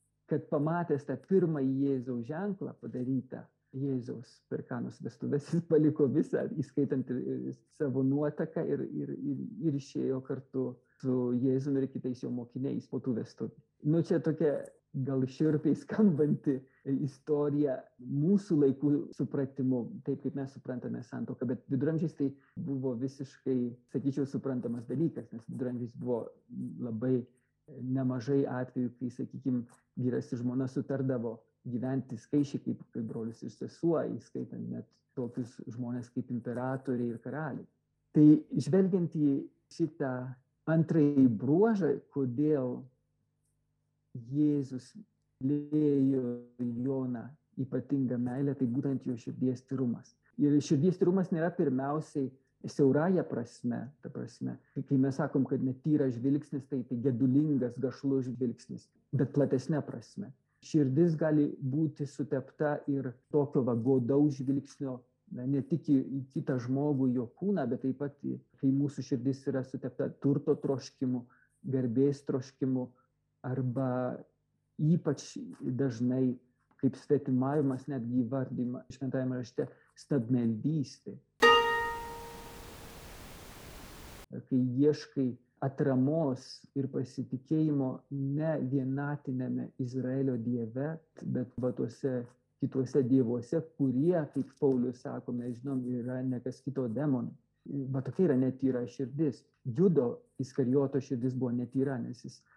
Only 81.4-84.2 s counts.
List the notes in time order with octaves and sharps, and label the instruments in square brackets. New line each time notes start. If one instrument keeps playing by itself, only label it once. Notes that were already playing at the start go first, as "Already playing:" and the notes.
[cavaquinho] G#4 A#4 A#5 D#6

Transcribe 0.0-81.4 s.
Kad pamatęs tą pirmąjį Jėzaus ženklą padarytą Jėzaus per kanos vestuvės, jis paliko visą, įskaitant savo nuotaką ir, ir, ir, ir išėjo kartu su Jėzumi ir kitais jo mokiniais po tų vestuvių. Nu, čia tokia gal širpiai skambanti istorija mūsų laikų supratimu, taip kaip mes suprantame santoką, bet viduramžiais tai buvo visiškai, sakyčiau, suprantamas dalykas, nes viduramžiais buvo labai nemažai atvejų, kai, sakykime, vyras ir žmona sutardavo gyventi skaičiai kaip, kaip brolius ir sesuo, įskaitant net tokius žmonės kaip imperatoriai ir karaliai. Tai žvelgiant į šitą antrąjį bruožą, kodėl Jėzus lėjo Joną ypatingą meilę, tai būtent jo širdies tyrumas. Ir širdies tyrumas nėra pirmiausiai siaurąją prasme, ta prasme, kai mes sakom, kad netyra žvilgsnis, tai tai gedulingas, gašlus žvilgsnis, bet platesnė prasme. Širdis gali būti sutepta ir tokio vagodaus žvilgsnio, ne tik į, į kitą žmogų, jo kūną, bet taip pat, kai mūsų širdis yra sutepta turto troškimu, garbės troškimu, arba ypač dažnai kaip svetimavimas netgi įvardyma šventajame rašte stabmeldystė,